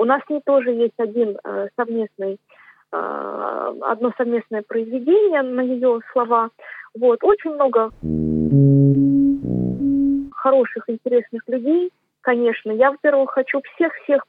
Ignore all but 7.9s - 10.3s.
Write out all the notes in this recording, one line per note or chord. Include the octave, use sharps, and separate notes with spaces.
D#2
C#3
C#4
B1
C#4